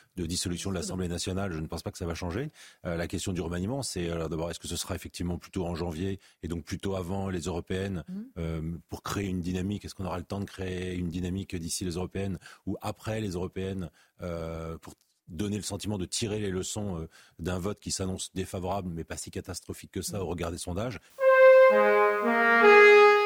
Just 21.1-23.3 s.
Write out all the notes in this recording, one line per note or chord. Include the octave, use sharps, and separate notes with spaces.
C5
G#3
A#3
G#4